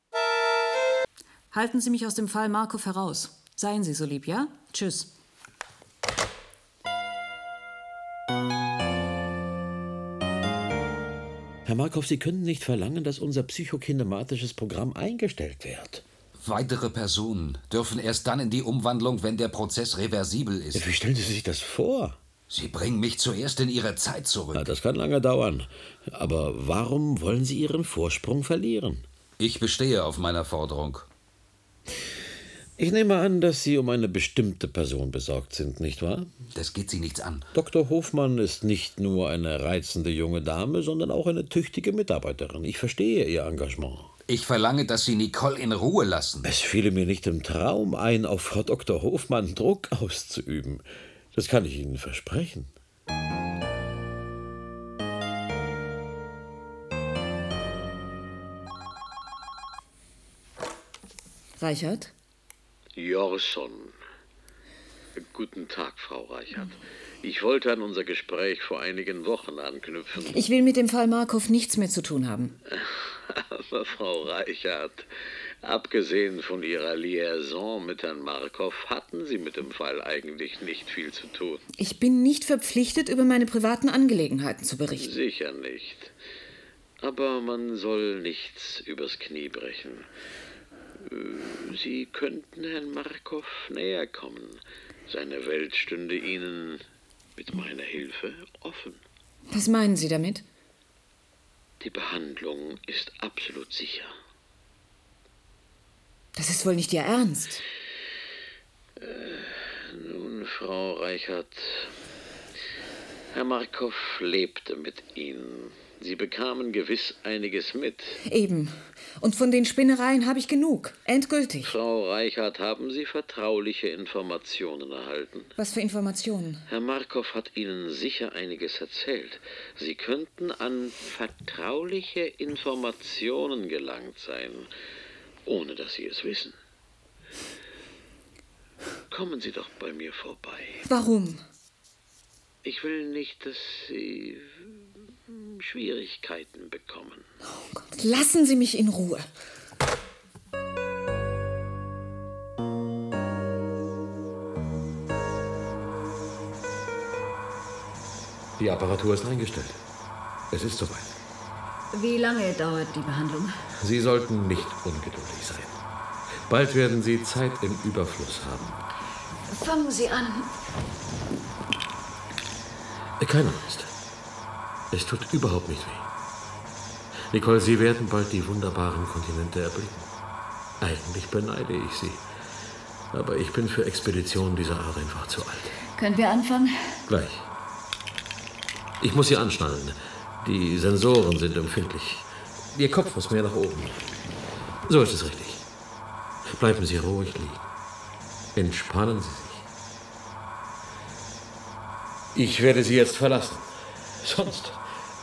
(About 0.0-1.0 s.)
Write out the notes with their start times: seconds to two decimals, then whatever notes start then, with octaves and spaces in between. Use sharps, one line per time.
0.14 A#4 E5 A5
0.73 C5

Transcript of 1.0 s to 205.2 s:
halten Sie mich aus dem Fall Markov heraus. Seien Sie so lieb, ja? Tschüss. Herr Markov, Sie können nicht verlangen, dass unser psychokinematisches Programm eingestellt wird. Weitere Personen dürfen erst dann in die Umwandlung, wenn der Prozess reversibel ist. Wie stellen Sie sich das vor? Sie bringen mich zuerst in Ihre Zeit zurück. Na, das kann lange dauern. Aber warum wollen Sie Ihren Vorsprung verlieren? Ich bestehe auf meiner Forderung. Ich nehme an, dass Sie um eine bestimmte Person besorgt sind, nicht wahr? Das geht Sie nichts an. Dr. Hofmann ist nicht nur eine reizende junge Dame, sondern auch eine tüchtige Mitarbeiterin. Ich verstehe Ihr Engagement. Ich verlange, dass Sie Nicole in Ruhe lassen. Es fiele mir nicht im Traum ein, auf Frau Dr. Hofmann Druck auszuüben. Das kann ich Ihnen versprechen. Reichert? Jorson. Guten Tag, Frau Reichert. Ich wollte an unser Gespräch vor einigen Wochen anknüpfen. Ich will mit dem Fall Markov nichts mehr zu tun haben. Aber Frau Reichert, Abgesehen von Ihrer Liaison mit Herrn Markov hatten Sie mit dem Fall eigentlich nicht viel zu tun. Ich bin nicht verpflichtet, über meine privaten Angelegenheiten zu berichten. Sicher nicht. Aber man soll nichts übers Knie brechen. Äh, Sie könnten Herrn Markov näher kommen. Seine Welt stünde Ihnen mit meiner Hilfe offen. Was meinen Sie damit? Die Behandlung ist absolut sicher. Das ist wohl nicht Ihr Ernst. Äh, nun, Frau Reichert, Herr Markov lebte mit Ihnen. Sie bekamen gewiss einiges mit. Eben. Und von den Spinnereien habe ich genug. Endgültig. Frau Reichert, haben Sie vertrauliche Informationen erhalten? Was für Informationen? Herr Markov hat Ihnen sicher einiges erzählt. Sie könnten an vertrauliche Informationen gelangt sein, ohne dass Sie es wissen. Kommen Sie doch bei mir vorbei. Warum? Ich will nicht, dass Sie Schwierigkeiten bekommen. Oh Gott, lassen Sie mich in Ruhe. Die Apparatur ist eingestellt. Es ist soweit. Wie lange dauert die Behandlung? Sie sollten nicht ungeduldig sein. Bald werden Sie Zeit im Überfluss haben. Fangen Sie an. Keine Angst. Es tut überhaupt nicht weh. Nicole, Sie werden bald die wunderbaren Kontinente erblicken. Eigentlich beneide ich Sie. Aber ich bin für Expeditionen dieser Art einfach zu alt. Können wir anfangen? Gleich. Ich muss Sie anschnallen. Die Sensoren sind empfindlich. Ihr Kopf muss mehr nach oben. So ist es richtig. Bleiben Sie ruhig liegen. Entspannen Sie sich. Ich werde Sie jetzt verlassen. Sonst,